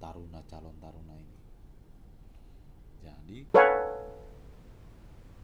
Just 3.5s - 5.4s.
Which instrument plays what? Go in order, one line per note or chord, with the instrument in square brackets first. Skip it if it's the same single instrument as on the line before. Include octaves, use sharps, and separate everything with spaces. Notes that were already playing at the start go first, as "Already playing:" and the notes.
[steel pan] A4 B4 C#5 F5 F#5 G#5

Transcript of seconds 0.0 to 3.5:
taruna calon taruna ini. Jadi